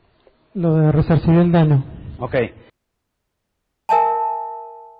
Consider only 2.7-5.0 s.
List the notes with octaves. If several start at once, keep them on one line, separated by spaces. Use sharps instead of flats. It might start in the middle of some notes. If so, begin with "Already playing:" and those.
A#4 E5 G#5 A5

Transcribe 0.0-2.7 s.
Lo de resarcir el daño. Ok.